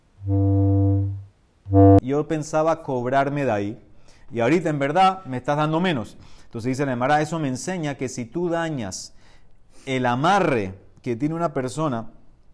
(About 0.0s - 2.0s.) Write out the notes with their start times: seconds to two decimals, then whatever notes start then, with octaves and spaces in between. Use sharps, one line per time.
0.20 G2
1.68 G2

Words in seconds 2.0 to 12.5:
Yo pensaba cobrarme de ahí. Y ahorita en verdad me estás dando menos. Entonces dice la Emara, eso me enseña que si tú dañas el amarre que tiene una persona